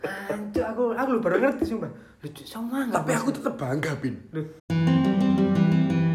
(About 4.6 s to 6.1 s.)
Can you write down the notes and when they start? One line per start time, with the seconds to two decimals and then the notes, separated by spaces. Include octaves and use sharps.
4.70 E3
4.87 C4
5.04 G3
5.20 C4
5.38 G3
5.55 E3
5.72 C4
5.90 E3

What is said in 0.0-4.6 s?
Anjuk aku aku baru ngerti sumpah. Lucu sama tapi aku tetap bangga bin Loh,